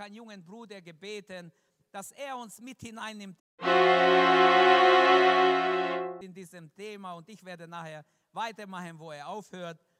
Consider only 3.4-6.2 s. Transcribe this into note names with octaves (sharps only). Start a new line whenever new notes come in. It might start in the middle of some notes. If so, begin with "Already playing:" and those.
F3 C#4 F4 F#4 C5 E5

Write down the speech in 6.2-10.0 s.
in diesem Thema und ich werde nachher weitermachen, wo er aufhört